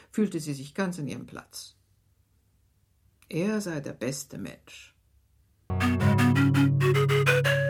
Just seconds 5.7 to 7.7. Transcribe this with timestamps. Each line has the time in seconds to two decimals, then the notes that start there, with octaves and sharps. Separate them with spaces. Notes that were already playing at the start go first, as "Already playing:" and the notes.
Already playing: F#2 B2
5.81 B3
6.00 G#2 C#3 G#3
6.18 B3
6.35 C#4
6.54 C#4
6.81 F#4
6.94 G#4
7.09 G#4
7.26 B4
7.45 C#5